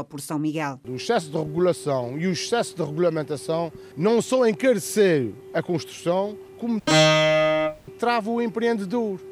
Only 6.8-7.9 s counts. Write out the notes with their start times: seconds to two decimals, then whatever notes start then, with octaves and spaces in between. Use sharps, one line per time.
6.87 D#3 D#4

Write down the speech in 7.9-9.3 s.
trava o empreendedor.